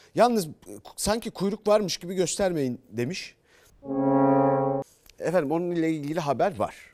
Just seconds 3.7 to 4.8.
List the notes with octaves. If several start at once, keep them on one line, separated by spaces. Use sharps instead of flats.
C#3 A3 C4 C#4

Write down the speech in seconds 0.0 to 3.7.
Yalnız sanki kuyruk varmış gibi göstermeyin demiş.